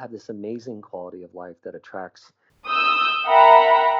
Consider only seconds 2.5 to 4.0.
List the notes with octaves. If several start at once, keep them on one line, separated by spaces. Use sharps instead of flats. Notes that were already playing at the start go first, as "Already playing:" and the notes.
D#6 E6 G6
A#4 E5 F#5 G5 A#5 B5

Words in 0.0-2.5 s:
have this amazing quality of life that attracts